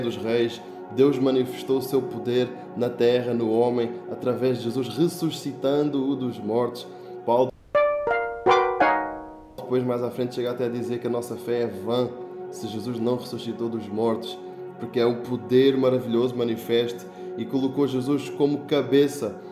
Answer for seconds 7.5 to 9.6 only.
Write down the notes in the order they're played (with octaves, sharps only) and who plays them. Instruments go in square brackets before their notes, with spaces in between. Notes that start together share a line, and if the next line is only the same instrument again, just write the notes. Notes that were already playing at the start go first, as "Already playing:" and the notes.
[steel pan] D5
A#4 F5
F#4 A#4 B4 G5 C6 D6
D#4 C#5 F5 F#5 G#5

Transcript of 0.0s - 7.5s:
dos Reis. Deus manifestou o seu poder na terra, no homem, através de Jesus, ressuscitando-o dos mortos. Paulo,